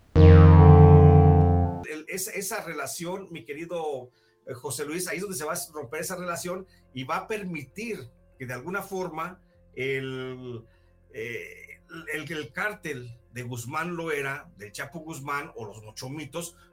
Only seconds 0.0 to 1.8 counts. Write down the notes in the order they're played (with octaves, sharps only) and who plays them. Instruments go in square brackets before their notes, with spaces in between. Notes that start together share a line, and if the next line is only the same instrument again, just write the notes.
[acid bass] F2 [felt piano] D#3
[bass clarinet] D3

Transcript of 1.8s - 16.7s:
esa, relación, mi querido eh, José Luis, ahí es donde se va a romper esa relación y va a permitir que de alguna forma el, eh, el, el, cártel de Guzmán Loera, del Chapo Guzmán o los Mochomitos,